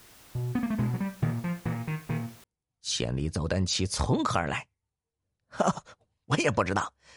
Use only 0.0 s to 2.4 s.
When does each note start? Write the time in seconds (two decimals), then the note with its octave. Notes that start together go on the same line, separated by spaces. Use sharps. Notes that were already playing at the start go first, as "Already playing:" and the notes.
0.35 B2
0.55 B3
0.63 A#3
0.70 A3
0.78 B2 G#3
0.93 F#3
1.00 G3
1.22 A#2 D#3
1.44 F3
1.65 A#2 E3
1.87 D#3
2.09 A#2 D#3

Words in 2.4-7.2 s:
千里走单骑从何而来？”“哈，我也不知道。